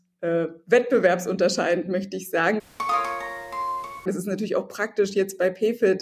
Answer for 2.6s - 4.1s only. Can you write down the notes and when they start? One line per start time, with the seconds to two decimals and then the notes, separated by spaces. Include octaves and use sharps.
2.80 C#6
2.89 F4 A#4 C#5 D#6
3.04 C#6
3.20 A#5
3.52 C6
3.84 C#6